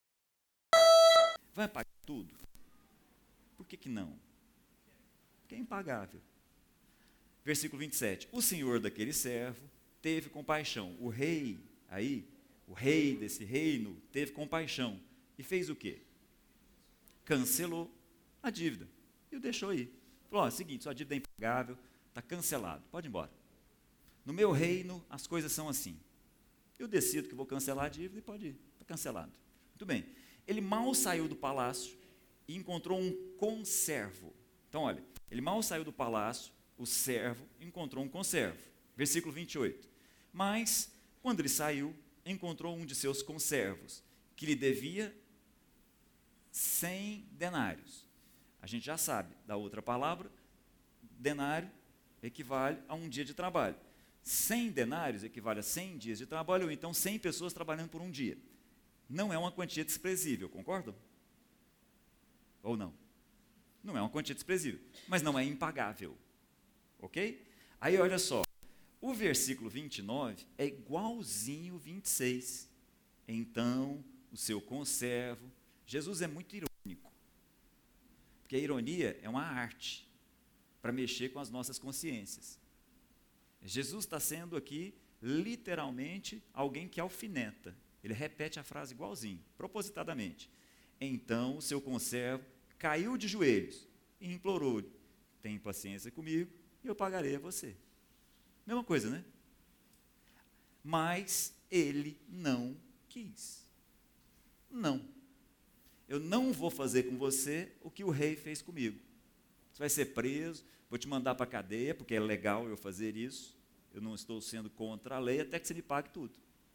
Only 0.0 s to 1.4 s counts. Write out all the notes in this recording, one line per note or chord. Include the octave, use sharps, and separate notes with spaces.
E5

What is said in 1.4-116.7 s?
Vai pagar tudo? Por que, que não? Porque é impagável. Versículo 27. O senhor daquele servo teve compaixão. O rei, aí, o rei desse reino, teve compaixão. E fez o quê? Cancelou a dívida. E o deixou ir. Falou: ó, seguinte, sua dívida é impagável, está cancelado, pode ir embora. No meu reino, as coisas são assim. Eu decido que vou cancelar a dívida e pode ir, está cancelado. Muito bem. Ele mal saiu do palácio e encontrou um conservo. Então, olha, ele mal saiu do palácio, o servo encontrou um conservo. Versículo 28. Mas, quando ele saiu, encontrou um de seus conservos, que lhe devia 100 denários. A gente já sabe da outra palavra, denário equivale a um dia de trabalho. 100 denários equivale a 100 dias de trabalho, ou então 100 pessoas trabalhando por um dia. Não é uma quantia desprezível, concordam? Ou não? Não é uma quantia desprezível, mas não é impagável. Ok? Aí olha só, O versículo 29 é igualzinho o 26. Então, o seu conservo. Jesus é muito irônico. Porque a ironia é uma arte para mexer com as nossas consciências. Jesus está sendo aqui, literalmente, alguém que alfineta. Ele repete a frase igualzinho, propositadamente. Então o seu conservo caiu de joelhos e implorou-lhe: Tem paciência comigo e eu pagarei a você. Mesma coisa, né? Mas ele não quis. Não. Eu não vou fazer com você o que o rei fez comigo. Você vai ser preso, vou te mandar para a cadeia, porque é legal eu fazer isso. Eu não estou sendo contra a lei até que você me pague tudo.